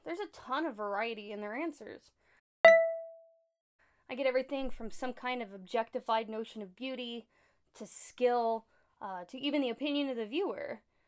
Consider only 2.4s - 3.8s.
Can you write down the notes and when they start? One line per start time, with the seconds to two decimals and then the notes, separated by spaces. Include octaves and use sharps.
2.65 E5 B6